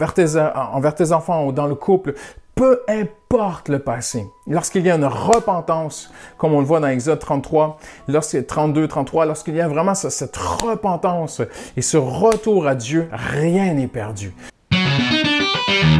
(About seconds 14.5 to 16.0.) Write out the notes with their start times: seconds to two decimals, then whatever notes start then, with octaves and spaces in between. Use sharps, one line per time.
14.72 F#3
14.85 C#3
14.99 B2
15.11 D#4
15.24 D4
15.40 G4
15.55 B4
15.67 G3
15.82 D#2